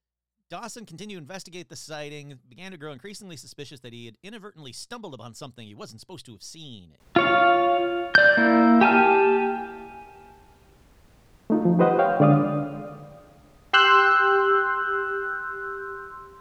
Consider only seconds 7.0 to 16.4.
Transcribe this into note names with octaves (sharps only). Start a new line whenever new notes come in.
F4 C#5 F5
D5 G6
A#3 E4
G4 G#5 A5 F6
A3 D#4 F4
F3
G4 B4 C5 D#5 F#5
C#5 F5 G5
D3 G#3 D5 F5 D#6
G4 C6 E6 F#6 G6